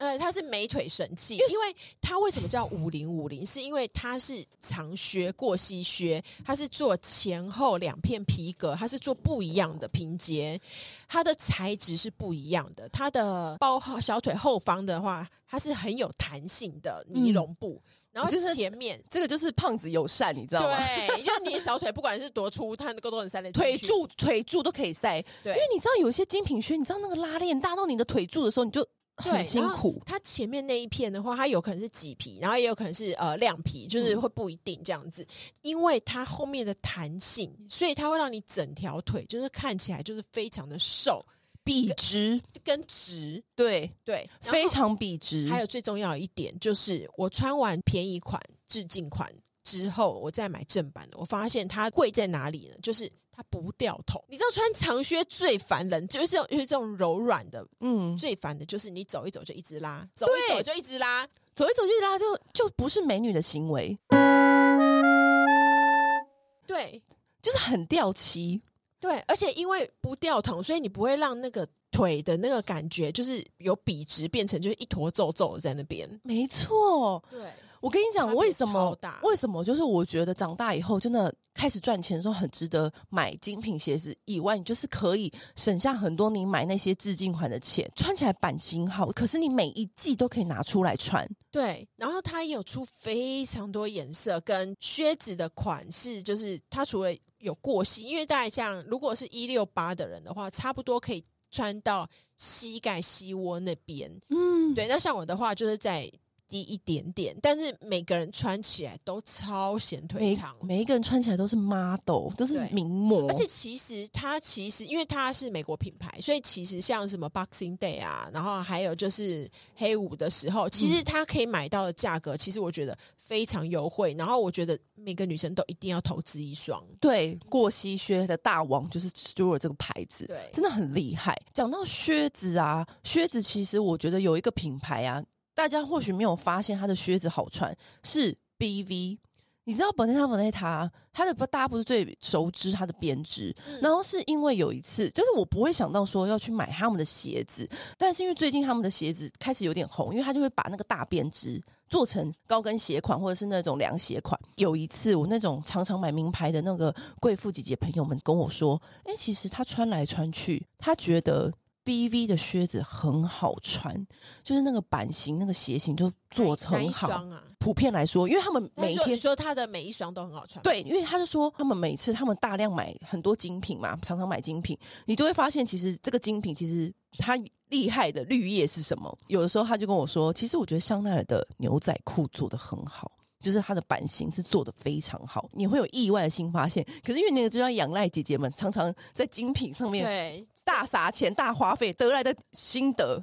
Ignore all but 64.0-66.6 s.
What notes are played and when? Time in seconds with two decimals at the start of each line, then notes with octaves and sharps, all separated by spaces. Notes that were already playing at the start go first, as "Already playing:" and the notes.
64.12 C#4 B4
64.79 D#5
65.03 F5
65.47 A5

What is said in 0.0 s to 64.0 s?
呃，它是美腿神器，因为它为什么叫五零五零？是因为它是长靴、过膝靴，它是做前后两片皮革，它是做不一样的拼接，它的材质是不一样的。它的包号小腿后方的话，它是很有弹性的尼龙布。嗯然后就是前面这个就是胖子友善，你知道吗？对， 就是你的小腿不管是多粗，它都都能塞得腿柱腿柱都可以塞。对，因为你知道有些精品靴，你知道那个拉链大到你的腿柱的时候，你就很辛苦。它前面那一片的话，它有可能是麂皮，然后也有可能是呃亮皮，就是会不一定这样子。嗯、因为它后面的弹性，所以它会让你整条腿就是看起来就是非常的瘦。笔直跟直，对对，非常笔直。还有最重要一点就是，我穿完便宜款、致敬款之后，我再买正版的，我发现它贵在哪里呢？就是它不掉头。你知道穿长靴最烦人，就是就是这种柔软的，嗯，最烦的就是你走一走就一直拉，走一走就一直拉，走一走就一直拉，就就不是美女的行为。